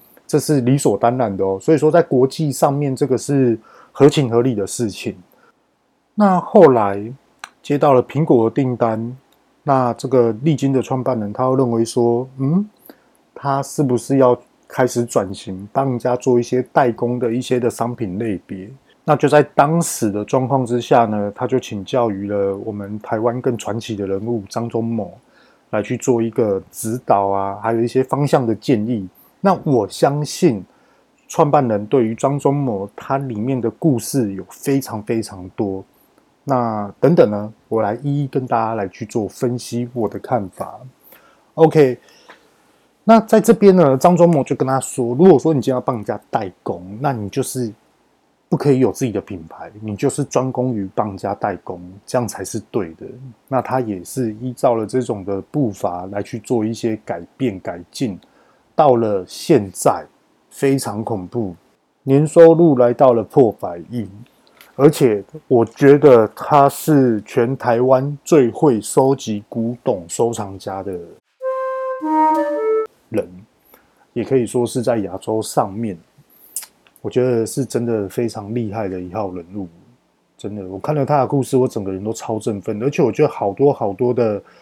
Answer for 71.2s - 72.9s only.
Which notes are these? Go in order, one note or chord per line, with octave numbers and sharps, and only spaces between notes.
C5
D#4
D5
A4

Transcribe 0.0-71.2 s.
这是理所当然的哦。所以说，在国际上面，这个是合情合理的事情。那后来接到了苹果的订单，那这个力晶的创办人，他会认为说，嗯，他是不是要开始转型，帮人家做一些代工的一些的商品类别？那就在当时的状况之下呢，他就请教于了我们台湾更传奇的人物张忠谋，来去做一个指导啊，还有一些方向的建议。那我相信创办人对于张忠谋他里面的故事有非常非常多。那等等呢，我来一一跟大家来去做分析我的看法。OK，那在这边呢，张忠谋就跟他说，如果说你今天要帮人家代工，那你就是。不可以有自己的品牌，你就是专攻于帮家代工，这样才是对的。那他也是依照了这种的步伐来去做一些改变改进，到了现在非常恐怖，年收入来到了破百亿，而且我觉得他是全台湾最会收集古董收藏家的